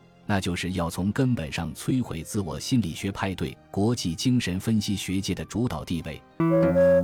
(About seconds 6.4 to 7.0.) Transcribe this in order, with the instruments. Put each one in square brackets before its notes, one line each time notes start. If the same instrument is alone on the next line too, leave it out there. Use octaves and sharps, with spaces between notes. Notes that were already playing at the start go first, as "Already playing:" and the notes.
Already playing: [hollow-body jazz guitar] E3
[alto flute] C#5
[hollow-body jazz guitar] F2
[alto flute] C#5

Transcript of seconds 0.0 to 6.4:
那就是要从根本上摧毁自我心理学派对国际精神分析学界的主导地位，